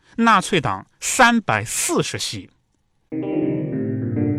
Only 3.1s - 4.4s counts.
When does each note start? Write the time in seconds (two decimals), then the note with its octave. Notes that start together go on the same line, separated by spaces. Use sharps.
3.12 C3 D#3
3.22 D#3 G3
3.32 D3 F3
3.42 C3 D#3
3.72 A2 C3
4.02 G2 A#2
4.16 A#2 D3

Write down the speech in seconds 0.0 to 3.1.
纳粹党三百四十席，